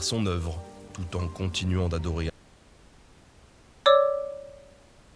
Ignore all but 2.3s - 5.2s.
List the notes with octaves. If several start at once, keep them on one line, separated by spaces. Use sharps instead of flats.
C#5 D5 D6 E6